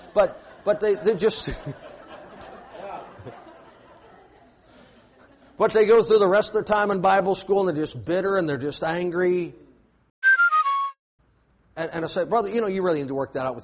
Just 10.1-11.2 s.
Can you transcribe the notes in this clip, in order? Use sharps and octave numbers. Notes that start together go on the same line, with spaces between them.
G6
F6
D#6
C#6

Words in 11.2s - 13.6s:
And, and I said, brother, you know, you really need to work that out with